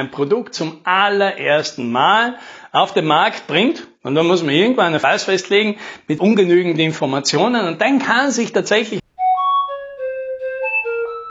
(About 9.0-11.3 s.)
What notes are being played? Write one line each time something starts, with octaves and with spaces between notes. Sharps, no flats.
F#5
C#6
C#5
C5
C5
A5
A#4
E6